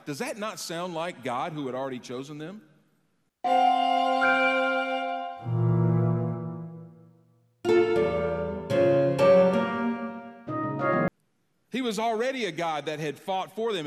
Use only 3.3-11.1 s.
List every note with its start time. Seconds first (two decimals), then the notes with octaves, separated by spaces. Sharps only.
3.44 C4 F5 F#5
4.22 F6 G6 D7
5.41 A#2 E3
7.65 F4 A4
7.96 E2 G3
8.70 C#3 F3
9.18 F#3 G3 G4 B4 A5
9.53 A#3
10.47 A#2 C#3 D#4 D#5
10.64 G#3
10.79 E4 F4 G4 C#5 D#5 F5
10.92 E3 F#3 G#3 A#3 B3